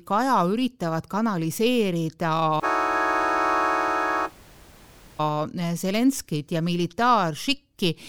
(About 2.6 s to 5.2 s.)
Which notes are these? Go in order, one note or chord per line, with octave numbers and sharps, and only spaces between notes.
D#4 E4 F#4 A4 C#5 G#5